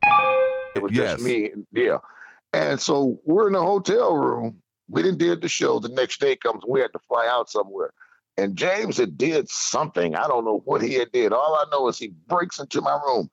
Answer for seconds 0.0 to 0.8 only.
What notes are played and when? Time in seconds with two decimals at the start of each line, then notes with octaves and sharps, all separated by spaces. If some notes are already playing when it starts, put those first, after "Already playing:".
0.03 G#5
0.11 D6
0.19 C5